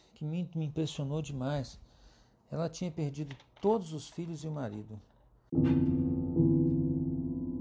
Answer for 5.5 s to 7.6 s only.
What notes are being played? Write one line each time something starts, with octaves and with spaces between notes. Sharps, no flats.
G1 F2 E3
G1 F2 E3